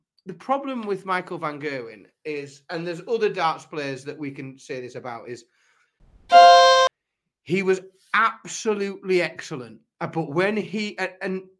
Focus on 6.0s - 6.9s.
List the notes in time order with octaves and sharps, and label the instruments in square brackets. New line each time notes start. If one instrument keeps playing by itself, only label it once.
[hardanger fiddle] C5 [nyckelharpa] F5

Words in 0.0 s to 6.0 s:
the problem with Michael Van Gerwen is, and there's other darts players that we can say this about is